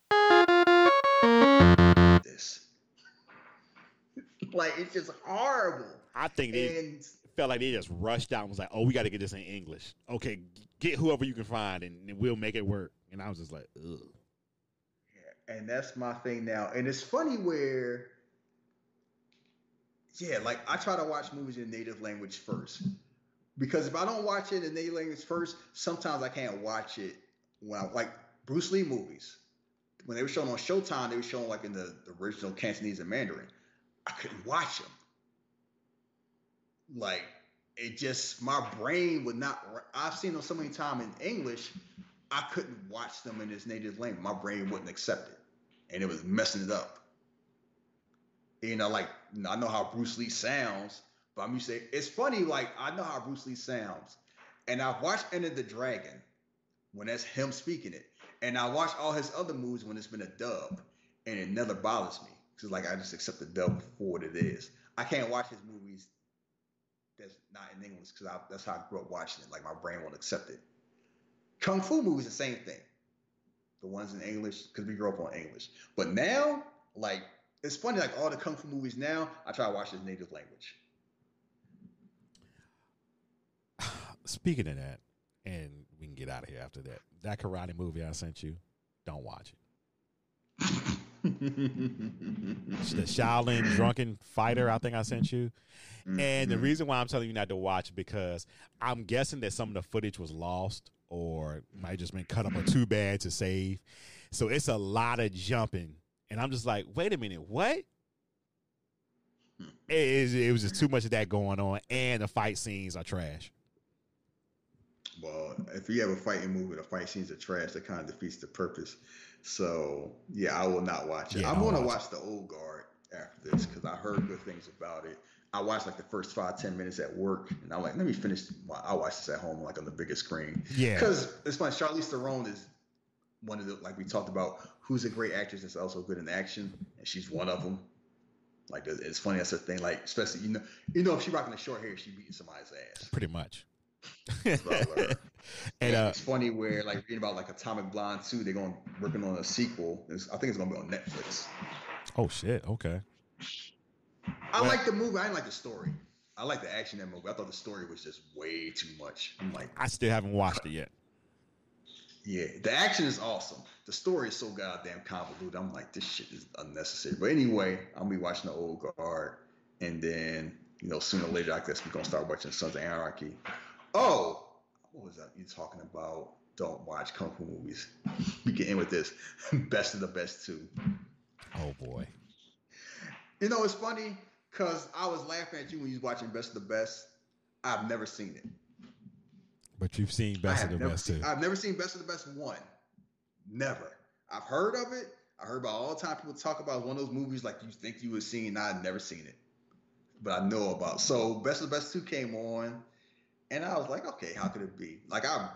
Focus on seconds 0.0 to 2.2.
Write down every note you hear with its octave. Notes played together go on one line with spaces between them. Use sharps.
G#4
F4
F4
F4
C#5
C#5
A#3
C#4
F2
F2
F2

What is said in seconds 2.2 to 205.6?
this? like it's just horrible. I think they and, felt like they just rushed out and was like, "Oh, we got to get this in English. Okay, get whoever you can find, and, we'll make it work." And I was just like, "Ugh." Yeah, and that's my thing now. And it's funny where, yeah, like I try to watch movies in native language first because if I don't watch it in native language first, sometimes I can't watch it when I like Bruce Lee movies. When they were shown on Showtime, they were shown like in the, the original Cantonese and Mandarin. I couldn't watch them. Like it just my brain would not. I've seen them so many times in English, I couldn't watch them in his native language. My brain wouldn't accept it, and it was messing it up. You know, like I know how Bruce Lee sounds, but I'm used to. It's funny, like I know how Bruce Lee sounds, and I've watched Enter the Dragon when that's him speaking it, and I watch all his other movies when it's been a dub, and it never bothers me because like I just accept the dub for what it is. I can't watch his movies that's not in English because that's how I grew up watching it. Like my brain won't accept it. Kung Fu movies the same thing. The ones in English because we grew up on English. But now, like it's funny, like all the Kung Fu movies now, I try to watch his native language. Speaking of that, and we can get out of here after that. That karate movie I sent you, don't watch it. the Shaolin drunken fighter, I think I sent you. And the mm-hmm. reason why I'm telling you not to watch because I'm guessing that some of the footage was lost or might just been cut up or too bad to save. So it's a lot of jumping. And I'm just like, wait a minute, what? It, it was just too much of that going on, and the fight scenes are trash. Well, if you have a fighting movie, the fight scenes are trash. That kind of defeats the purpose. So yeah, I will not watch it. Yeah, I'm going to watch the Old Guard after this because I heard good things about it. I watched like the first five ten minutes at work, and I'm like, let me finish. I watch this at home, like on the biggest screen. Yeah, because it's funny. Charlize Theron is one of the like we talked about. Who's a great actress that's also good in action, and she's one of them. Like it's funny that's a thing. Like especially you know you know if she rocking the short hair, she beating somebody's ass. Pretty much. and uh, it's funny where like reading about like Atomic Blonde 2, they're going working on a sequel. It's, I think it's gonna be on Netflix. Oh shit! Okay. I well, like the movie. I didn't like the story. I like the action in that movie. I thought the story was just way too much. I'm like, I still haven't watched it yet. Yeah, the action is awesome. The story is so goddamn convoluted. I'm like, this shit is unnecessary. But anyway, I'll be watching the old guard, and then you know, sooner or later, I guess we're gonna start watching Sons of Anarchy. Oh, what was that you talking about? Don't watch kung fu movies. we get in with this. best of the best too. Oh boy. You know, it's funny because I was laughing at you when you was watching Best of the Best. I've never seen it. But you've seen Best of the Best seen, too. I've never seen Best of the Best one. Never. I've heard of it. I heard about all the time people talk about one of those movies like you think you would seen. I've never seen it, but I know about. So Best of the Best two came on. And I was like, okay, how could it be? Like I've